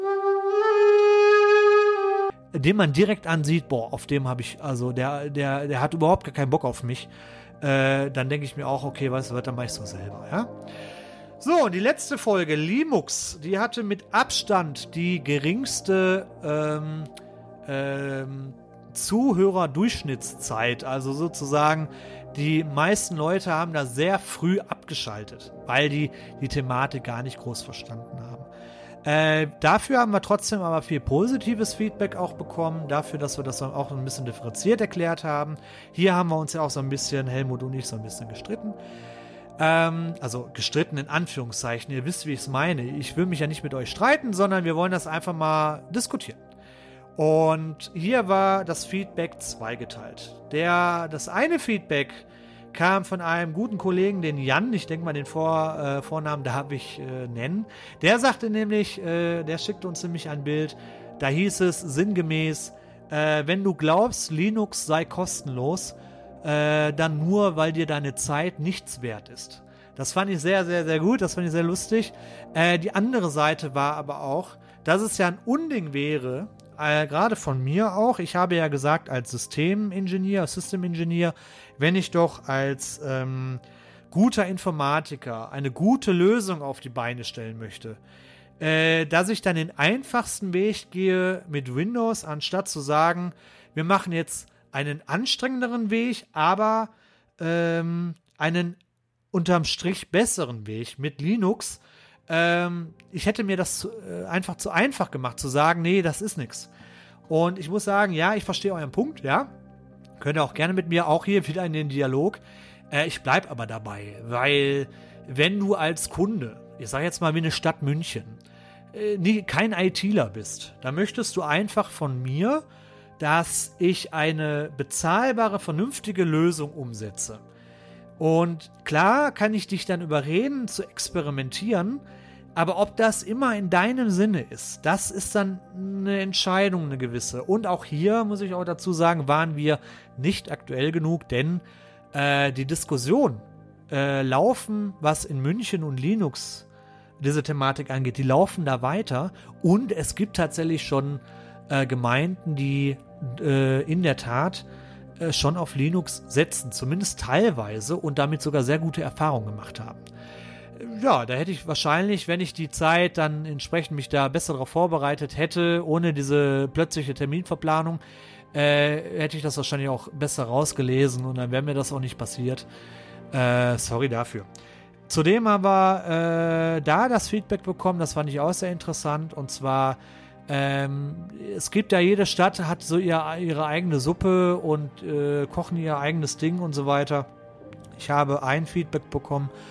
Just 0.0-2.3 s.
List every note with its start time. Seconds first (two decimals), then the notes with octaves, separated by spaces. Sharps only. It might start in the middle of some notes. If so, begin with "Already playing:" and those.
Already playing: G4
0.51 G#4
0.61 A4
0.70 G#4
1.90 G#4
1.95 G4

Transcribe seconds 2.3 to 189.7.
den man direkt ansieht, boah, auf dem habe ich, also der, der, der hat überhaupt gar keinen Bock auf mich, äh, dann denke ich mir auch, okay, was, dann mache ich so selber, ja. So, die letzte Folge, Limux, die hatte mit Abstand die geringste ähm, ähm, Zuhörer-Durchschnittszeit. Also sozusagen, die meisten Leute haben da sehr früh abgeschaltet, weil die die Thematik gar nicht groß verstanden haben. Äh, dafür haben wir trotzdem aber viel positives Feedback auch bekommen, dafür, dass wir das auch ein bisschen differenziert erklärt haben. Hier haben wir uns ja auch so ein bisschen, Helmut und ich, so ein bisschen gestritten. Ähm, also gestritten in Anführungszeichen. Ihr wisst, wie ich es meine. Ich will mich ja nicht mit euch streiten, sondern wir wollen das einfach mal diskutieren. Und hier war das Feedback zweigeteilt. Der, das eine Feedback kam von einem guten Kollegen, den Jan, ich denke mal den Vor, äh, Vornamen darf ich äh, nennen. Der sagte nämlich, äh, der schickte uns nämlich ein Bild, da hieß es sinngemäß, äh, wenn du glaubst, Linux sei kostenlos, äh, dann nur, weil dir deine Zeit nichts wert ist. Das fand ich sehr, sehr, sehr gut, das fand ich sehr lustig. Äh, die andere Seite war aber auch, dass es ja ein Unding wäre, äh, gerade von mir auch, ich habe ja gesagt, als Systemingenieur, System Engineer, wenn ich doch als ähm, guter Informatiker eine gute Lösung auf die Beine stellen möchte, äh, dass ich dann den einfachsten Weg gehe mit Windows, anstatt zu sagen, wir machen jetzt einen anstrengenderen Weg, aber ähm, einen unterm Strich besseren Weg mit Linux, ähm, ich hätte mir das zu, äh, einfach zu einfach gemacht, zu sagen, nee, das ist nichts. Und ich muss sagen, ja, ich verstehe euren Punkt, ja. Könnt ihr auch gerne mit mir auch hier wieder in den Dialog. Äh, ich bleib aber dabei, weil wenn du als Kunde, ich sage jetzt mal wie eine Stadt München, äh, nie, kein ITler bist, dann möchtest du einfach von mir, dass ich eine bezahlbare, vernünftige Lösung umsetze. Und klar kann ich dich dann überreden zu experimentieren, aber ob das immer in deinem Sinne ist, das ist dann eine Entscheidung, eine gewisse. Und auch hier muss ich auch dazu sagen, waren wir nicht aktuell genug, denn äh, die Diskussion äh, laufen, was in München und Linux diese Thematik angeht, die laufen da weiter. Und es gibt tatsächlich schon äh, Gemeinden, die äh, in der Tat äh, schon auf Linux setzen, zumindest teilweise und damit sogar sehr gute Erfahrungen gemacht haben. Ja, da hätte ich wahrscheinlich, wenn ich die Zeit dann entsprechend mich da besser darauf vorbereitet hätte, ohne diese plötzliche Terminverplanung, äh, hätte ich das wahrscheinlich auch besser rausgelesen und dann wäre mir das auch nicht passiert. Äh, sorry dafür. Zudem aber äh, da das Feedback bekommen, das fand ich auch sehr interessant und zwar ähm, es gibt ja jede Stadt hat so ihr, ihre eigene Suppe und äh, kochen ihr eigenes Ding und so weiter. Ich habe ein Feedback bekommen